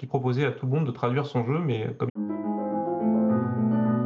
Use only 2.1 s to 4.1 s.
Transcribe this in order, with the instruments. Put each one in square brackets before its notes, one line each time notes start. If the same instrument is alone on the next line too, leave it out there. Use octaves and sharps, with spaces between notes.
[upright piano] G#2
E4
G#3
C4
E3
F4
A3
C4
B2
B2
A3
D4
B2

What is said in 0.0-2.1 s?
qu'il proposait à tout le monde de traduire son jeu, mais comme